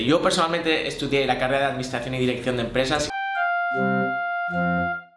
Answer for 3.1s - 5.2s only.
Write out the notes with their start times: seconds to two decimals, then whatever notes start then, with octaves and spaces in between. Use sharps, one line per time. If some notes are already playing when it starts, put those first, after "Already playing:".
Already playing: G5
3.35 F5
3.73 C3 G3 C4
4.50 F2 F3 C4 F5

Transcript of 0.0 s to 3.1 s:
Yo personalmente estudié la carrera de Administración y Dirección de Empresas.